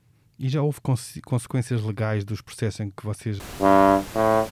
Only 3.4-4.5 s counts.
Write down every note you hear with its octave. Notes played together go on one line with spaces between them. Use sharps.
G2
A2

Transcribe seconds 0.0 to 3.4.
E já houve cons consequências legais dos processos em que vocês